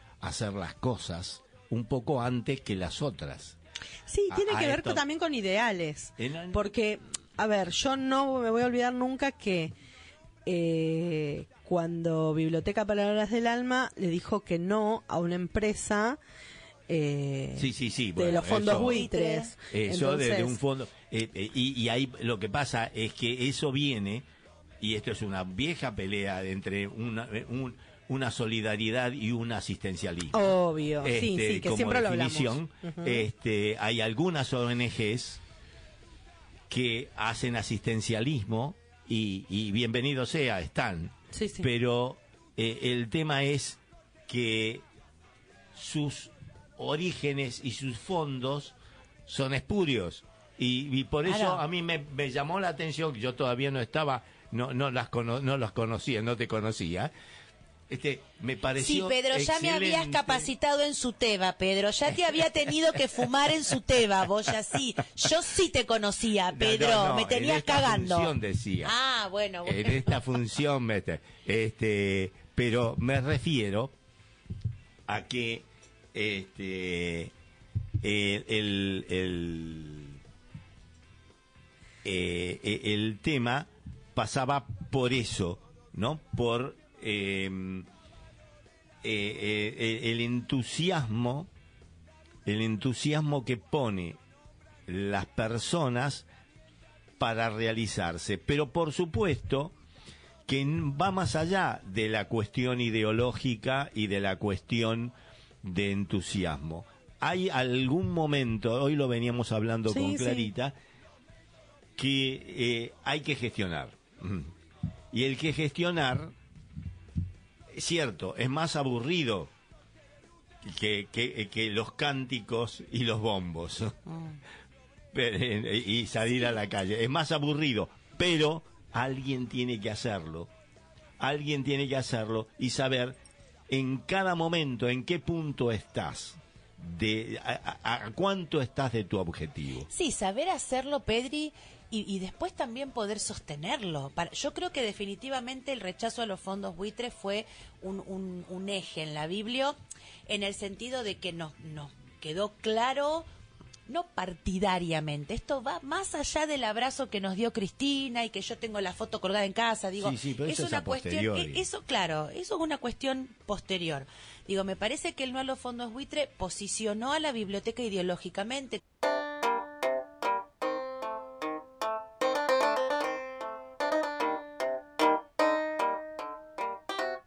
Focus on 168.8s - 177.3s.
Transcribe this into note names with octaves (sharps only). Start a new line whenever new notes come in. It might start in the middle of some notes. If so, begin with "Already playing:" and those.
C3 D4
G3 A#3
C3
G3 A#3
D#3 C4
A3
D#3
A3
D#3 C4
D4
C4
A3 D4
C4
D4
D#3 C4
A3
C3 D4
D#4
D4
D#3 G3 A#3
C3
D#3 G3 A#3
D3 D#4
G3 A#3
D3
G3 A#3
G4
C3 F#4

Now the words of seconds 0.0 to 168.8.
hacer las cosas un poco antes que las otras. Sí, A- tiene a que ver esto- también con ideales. El- Porque, a ver, yo no me voy a olvidar nunca que eh, cuando Biblioteca Palabras del Alma le dijo que no a una empresa eh, Sí, sí, sí. de los fondos eso- buitres. Eso de, un fondo. eh, eh, y, y ahí lo que pasa es que eso viene, y esto es una vieja pelea entre una, un- una solidaridad y un asistencialismo. Obvio, sí, sí, que Este, como siempre lo hablamos. definición, Ujú. este, hay algunas ONGs que hacen asistencialismo y, y bienvenido sea, están. Sí, sí. Pero eh, el tema es que sus orígenes y sus fondos son espurios. Y, y por eso Claro. a mí me, me llamó la atención, que yo todavía no estaba, no, no las cono- no las conocía, no te conocía. Este, me Sí, pareció Pedro, ya me habías capacitado en su teba, Pedro. Ya te había tenido que fumar en su teba, vos ya sí. Yo sí te conocía, No, Pedro. no, no, me en tenías esta cagando. función decía. Ah, bueno, bueno. en esta función este pero me refiero a que este el el, el, eh, el tema pasaba por eso no por eh, eh, eh, el entusiasmo el entusiasmo que pone las personas para realizarse. Pero por supuesto que va más allá de la cuestión ideológica y de la cuestión de entusiasmo. Hay algún momento, hoy lo veníamos hablando Sí, con sí. Clarita, que eh, hay que gestionar. Y el que gestionar, es cierto, es más aburrido que, que, que los cánticos y los bombos Pero, eh, y salir a la calle. Es más aburrido, pero alguien tiene que hacerlo. Alguien tiene que hacerlo y saber en cada momento en qué punto estás, de a, a- a cuánto estás de tu objetivo. Sí, saber hacerlo, Pedri, y, después también poder sostenerlo. Para, yo creo que definitivamente el rechazo a los fondos buitres fue un eje en la Biblia, en el sentido de que nos, nos quedó claro no partidariamente. Esto va más allá del abrazo que nos dio Cristina y que yo tengo la foto colgada en casa. Digo, Sí, sí, pero es eso es una cuestión. e- Eso, claro, eso es una cuestión posterior. Digo, me parece que el no a los fondos buitre posicionó a la biblioteca ideológicamente,